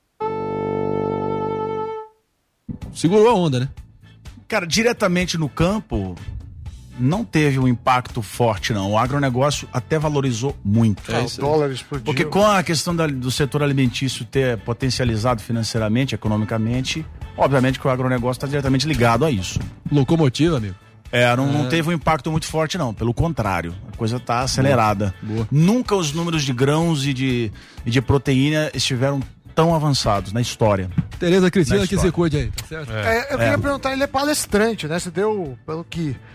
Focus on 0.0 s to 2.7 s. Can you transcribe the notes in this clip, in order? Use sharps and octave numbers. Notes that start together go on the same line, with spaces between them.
G1 A4